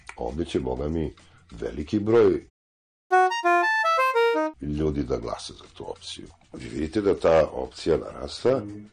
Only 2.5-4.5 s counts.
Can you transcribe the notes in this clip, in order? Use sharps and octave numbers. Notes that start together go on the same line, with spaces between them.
F#4
A#5
F4
A5
E5
C5
A#4
D#4